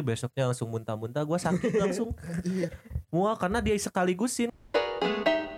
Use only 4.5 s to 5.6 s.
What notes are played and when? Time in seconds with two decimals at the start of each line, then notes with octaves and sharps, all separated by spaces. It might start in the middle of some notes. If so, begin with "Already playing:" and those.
4.74 F#4 G#4 A#4 B4 D5
5.01 G#3 A3 B3 E4 G#4
5.26 D#4 G4 E5